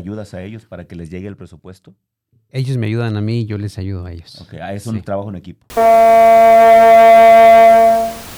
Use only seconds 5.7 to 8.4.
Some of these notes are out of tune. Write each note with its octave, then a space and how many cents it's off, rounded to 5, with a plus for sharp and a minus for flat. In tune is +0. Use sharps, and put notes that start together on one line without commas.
A#3 -45